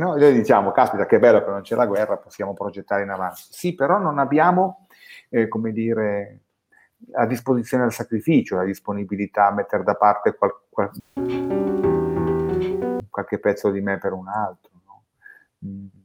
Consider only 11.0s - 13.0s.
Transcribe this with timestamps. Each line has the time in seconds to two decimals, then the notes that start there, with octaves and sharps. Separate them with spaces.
11.17 B2 C#4
11.33 C#4
11.50 G3 D4
11.67 F#4
11.83 E2 G4
12.17 E2
12.27 G4
12.49 F#3 F#4
12.71 G4
12.82 B3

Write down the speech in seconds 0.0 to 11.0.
no, noi diciamo, caspita, che bello che non c'è la guerra, possiamo progettare in avanti. Sì, però non abbiamo, eh, come dire, a disposizione del sacrificio, la disponibilità a mettere da parte qual, qual,